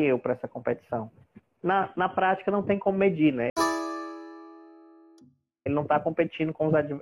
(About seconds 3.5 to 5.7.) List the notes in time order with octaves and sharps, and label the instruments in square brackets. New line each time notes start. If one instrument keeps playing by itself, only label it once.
[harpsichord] E4 G#4 D5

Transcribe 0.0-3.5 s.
eu para essa competição. Na, na prática não tem como medir, né?